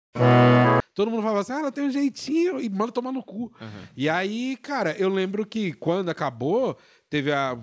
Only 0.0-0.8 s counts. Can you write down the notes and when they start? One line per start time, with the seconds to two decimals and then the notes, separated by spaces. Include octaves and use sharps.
0.17 F#2 B2 E3 G#3 B3
0.62 A2 E3 A3 E4 G#4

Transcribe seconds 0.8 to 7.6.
Todo mundo falava assim, ah, ela tem um jeitinho e manda tomar no cu. E aí, cara, eu lembro que quando acabou, teve a.